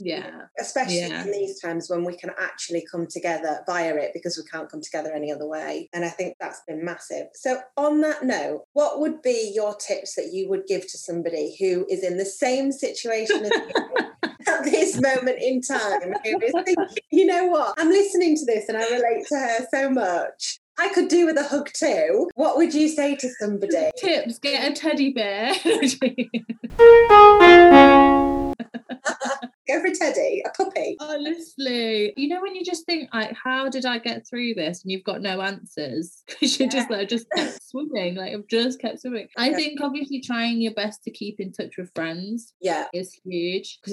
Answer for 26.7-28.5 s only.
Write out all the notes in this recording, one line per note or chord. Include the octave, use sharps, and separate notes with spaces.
A#4
G#4
F4
C#4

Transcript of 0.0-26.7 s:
Yeah. Especially yeah. in these times when we can actually come together via it because we can't come together any other way. And I think that's been massive. So, on that note, what would be your tips that you would give to somebody who is in the same situation as you? this moment in time who is thinking, you know what, I'm listening to this and I relate to her so much. I could do with a hug too. What would you say to somebody? Tips get a teddy bear.